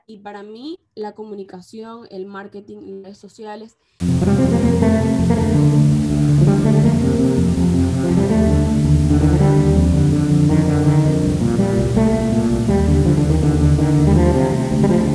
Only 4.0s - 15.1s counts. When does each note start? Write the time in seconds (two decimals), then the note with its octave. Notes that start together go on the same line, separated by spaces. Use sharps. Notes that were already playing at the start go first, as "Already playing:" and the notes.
Already playing: F2
4.08 C3
4.22 F3
4.26 C3 G3
4.38 C4
4.44 F2
4.51 A#3
4.63 F2 A#3
4.81 C3 A3
5.00 C3
5.19 F2
5.30 A#3
5.36 D2 A3
5.54 D3
5.73 D3
5.91 D2
6.10 D2
6.29 D3
6.41 F3
6.47 D3 G3
6.64 D2 A3
6.82 F2 A#3
7.01 C3
7.19 C3
7.38 F2
7.57 F2
7.74 C3
7.93 C3
8.04 F3
8.11 F2
8.17 G3
8.29 D#2 A3
8.47 D3
8.67 D3
8.84 D#2
9.03 D#2
9.10 D3
9.21 D3 D#3
9.30 F3
9.39 D3 G3
9.58 D#2
9.76 F2
9.94 D3
10.12 D3
10.31 F2
10.49 F2 D#3
10.67 D3
10.86 D3 D#3
11.05 F2
11.23 C2
11.41 A#2
11.58 A#2 G3
11.78 C2
11.96 C2 A3
12.13 A#2
12.32 A#2
12.50 C2
12.68 D#2 G3
12.88 D3
13.05 D3 F3
13.17 D3
13.23 D#2
13.30 D#3
13.42 D#2 D3
13.61 D3
13.78 D3 D#3
13.98 D#2
14.07 G3
14.15 D2 F3
14.34 C3
14.52 C3
14.71 D2
14.83 G3
14.89 D2 F3